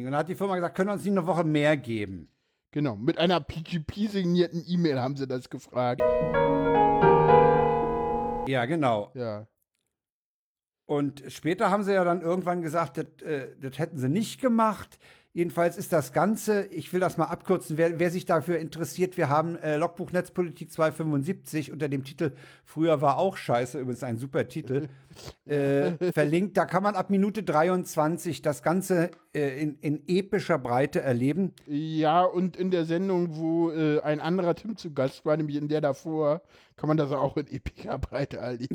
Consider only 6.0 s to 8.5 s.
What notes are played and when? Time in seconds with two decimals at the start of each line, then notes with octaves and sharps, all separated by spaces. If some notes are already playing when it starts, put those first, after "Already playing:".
Already playing: A#3 B4 D#5
6.21 D#2
6.34 A#4 C#5
6.47 C#4
6.65 A#4
6.74 A#3 G#4
7.01 D#2 G4 A#4
7.28 A#3 G#4 B4
7.55 A#3
7.82 E4
8.09 A#3